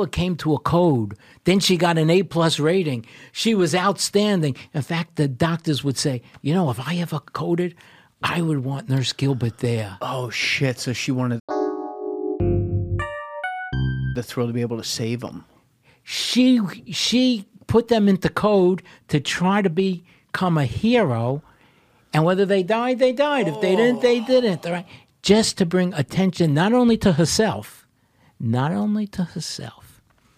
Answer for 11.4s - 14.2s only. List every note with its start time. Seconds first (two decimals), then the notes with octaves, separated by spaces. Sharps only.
11.49 D4 D#4 F#4 G#4
12.40 G1 F2 G#2 F3
12.99 D5 A#5
13.44 F#5
13.73 C2 G6